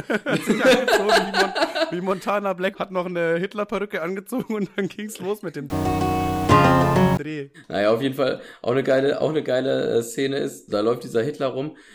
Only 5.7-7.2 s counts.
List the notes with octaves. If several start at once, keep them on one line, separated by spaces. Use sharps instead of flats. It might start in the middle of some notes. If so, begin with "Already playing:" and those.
Already playing: F#2 D#3
F#4
F#4
F2 C#3 F3 F4
C4
A3
F#3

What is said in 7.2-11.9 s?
Dreh. Naja, auf jeden Fall auch eine geile, auch eine geile äh, Szene ist, da läuft dieser Hitler rum